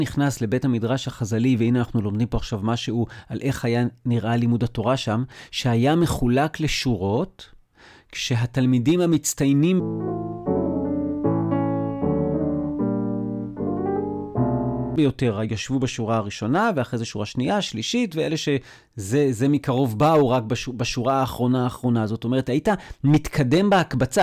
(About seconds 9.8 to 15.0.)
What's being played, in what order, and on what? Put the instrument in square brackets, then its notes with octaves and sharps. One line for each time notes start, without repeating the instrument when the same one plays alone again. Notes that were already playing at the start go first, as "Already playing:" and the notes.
Already playing: [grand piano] A2 E3 A3
F#4
F4
F2 C#3 F#3 A3 F#4
E4
D#4
C#4
D4
A2 E3 A3 C#4
C#4
D#2 D3 F#3 A3
D#4
D4
A#2 G3 A#3
G2 D3 G3 A#3 D4
F4
F#4
G4
G#4
C2 B2 G#3 F4